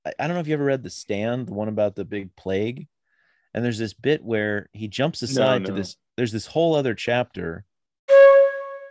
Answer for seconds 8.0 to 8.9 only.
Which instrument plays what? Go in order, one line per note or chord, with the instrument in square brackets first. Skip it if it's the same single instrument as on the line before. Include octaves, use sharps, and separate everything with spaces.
[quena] C#5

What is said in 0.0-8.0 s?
I, I don't know if you ever read The Stand, the one about the big plague, and there's this bit where he jumps aside no, no. to this. There's this whole other chapter,